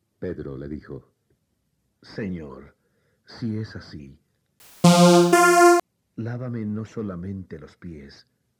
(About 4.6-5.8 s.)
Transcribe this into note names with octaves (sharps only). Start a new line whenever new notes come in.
F3
F4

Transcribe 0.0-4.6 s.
Pedro le dijo, Señor, si es así,